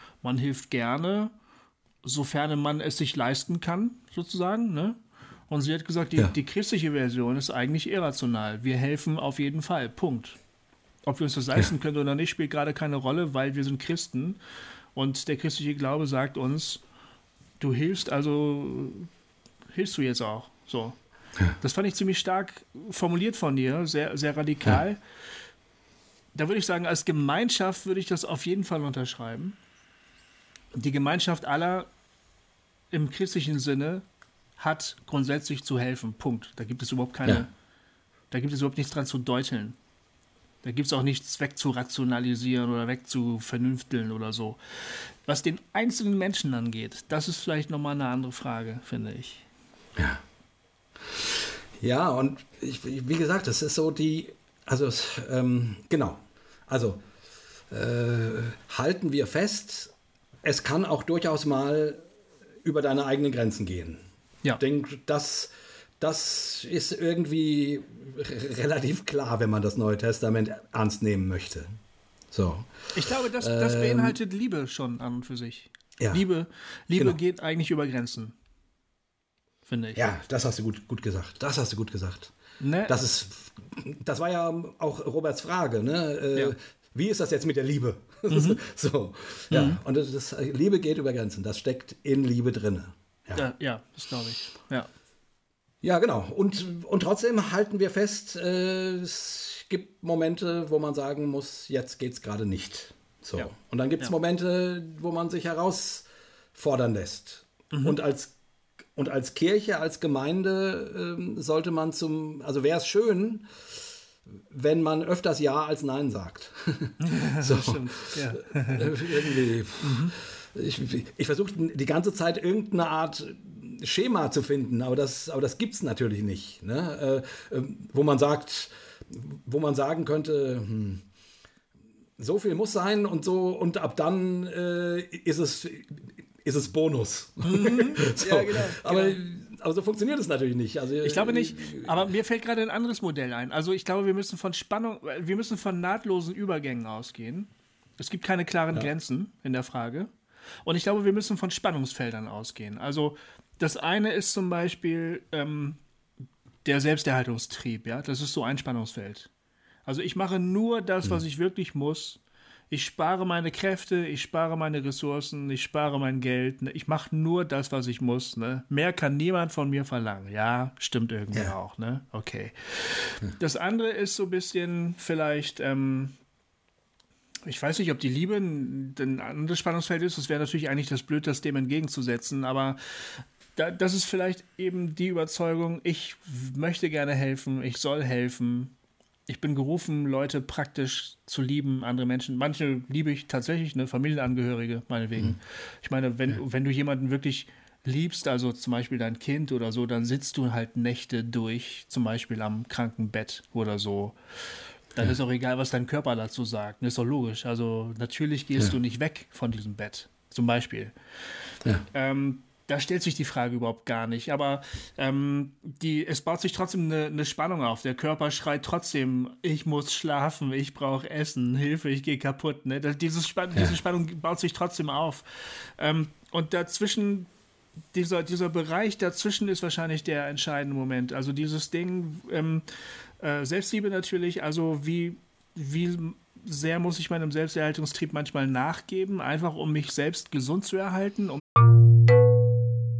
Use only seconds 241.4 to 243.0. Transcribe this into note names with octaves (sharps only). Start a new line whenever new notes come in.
A#2
B4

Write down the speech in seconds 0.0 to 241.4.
Man hilft gerne, sofern man es sich leisten kann, sozusagen, ne? Und sie hat gesagt, die, ja. die christliche Version ist eigentlich irrational. Wir helfen auf jeden Fall. Punkt. Ob wir uns das leisten ja. können oder nicht, spielt gerade keine Rolle, weil wir sind Christen. Und der christliche Glaube sagt uns, du hilfst, also hilfst du jetzt auch. So. Ja. Das fand ich ziemlich stark formuliert von dir, sehr, sehr radikal. Ja. Da würde ich sagen, als Gemeinschaft würde ich das auf jeden Fall unterschreiben. Die Gemeinschaft aller im christlichen Sinne hat grundsätzlich zu helfen. Punkt. Da gibt es überhaupt keine, ja. da gibt es überhaupt nichts dran zu deuteln. Da gibt es auch nichts wegzurationalisieren oder wegzuvernünfteln oder so. Was den einzelnen Menschen angeht, das ist vielleicht nochmal eine andere Frage, finde ich. Ja. Ja, und ich, wie gesagt, das ist so die, also ähm, genau, also äh, halten wir fest, es kann auch durchaus mal über deine eigenen Grenzen gehen. Ja. Ich denke, das, das ist irgendwie relativ klar, wenn man das Neue Testament ernst nehmen möchte. So. Ich glaube, das, das ähm, beinhaltet Liebe schon an und für sich. Ja, Liebe, Liebe genau. geht eigentlich über Grenzen. Finde ich. Ja, das hast du gut, gut gesagt. Das hast du gut gesagt. Ne? Das ist, das war ja auch Roberts Frage, ne? Äh, ja. Wie ist das jetzt mit der Liebe? Mhm. so, ja. Mhm. Und das, das, Liebe geht über Grenzen. Das steckt in Liebe drinne. Ja, ja, ja das glaube ich. Ja. Ja, genau. Und, und trotzdem halten wir fest, äh, es gibt Momente, wo man sagen muss, jetzt geht es gerade nicht. So. Ja. Und dann gibt es ja. Momente, wo man sich herausfordern lässt. Mhm. Und als und als Kirche, als Gemeinde äh, sollte man zum, also wäre es schön, wenn man öfters Ja als Nein sagt. so. Stimmt. Ja. Irgendwie. Mhm ich, ich versuche die ganze Zeit irgendeine Art Schema zu finden, aber das, aber das gibt es natürlich nicht. Ne? Äh, äh, wo man sagt, wo man sagen könnte, hm, so viel muss sein und so und ab dann äh, ist es ist es Bonus. Mhm. so. Ja, genau. Aber, genau. aber so funktioniert es natürlich nicht. Also, ich glaube nicht. Aber mir fällt gerade ein anderes Modell ein. Also ich glaube, wir müssen von Spannung, wir müssen von nahtlosen Übergängen ausgehen. Es gibt keine klaren ja. Grenzen in der Frage. Und ich glaube, wir müssen von Spannungsfeldern ausgehen. Also das eine ist zum Beispiel ähm, der Selbsterhaltungstrieb, ja, das ist so ein Spannungsfeld. Also ich mache nur das, was hm. ich wirklich muss. Ich spare meine Kräfte, ich spare meine Ressourcen, ich spare mein Geld. Ne? Ich mache nur das, was ich muss. Ne? Mehr kann niemand von mir verlangen. Ja, stimmt irgendwie ja. auch. Ne? Okay. Das andere ist so ein bisschen vielleicht ähm, ich weiß nicht, ob die Liebe ein anderes Spannungsfeld ist. Das wäre natürlich eigentlich das Blöd, das dem entgegenzusetzen. Aber da, das ist vielleicht eben die Überzeugung, ich möchte gerne helfen, ich soll helfen. Ich bin gerufen, Leute praktisch zu lieben, andere Menschen. Manche liebe ich tatsächlich, eine Familienangehörige, meinetwegen. Mhm. Ich meine, wenn, ja. wenn du jemanden wirklich liebst, also zum Beispiel dein Kind oder so, dann sitzt du halt Nächte durch, zum Beispiel am Krankenbett oder so. Dann ist auch egal, was dein Körper dazu sagt. Das ist doch logisch. Also natürlich gehst ja. du nicht weg von diesem Bett, zum Beispiel. Ja. Ähm, da stellt sich die Frage überhaupt gar nicht. Aber ähm, die, es baut sich trotzdem eine, eine, Spannung auf. Der Körper schreit trotzdem, ich muss schlafen, ich brauche Essen, Hilfe, ich gehe kaputt. Ne? Das, dieses Spann ja. Diese Spannung baut sich trotzdem auf. Ähm, und dazwischen, dieser, dieser Bereich dazwischen ist wahrscheinlich der entscheidende Moment. Also dieses Ding, ähm, äh, Selbstliebe natürlich, also wie, wie sehr muss ich meinem Selbsterhaltungstrieb manchmal nachgeben, einfach um mich selbst gesund zu erhalten, um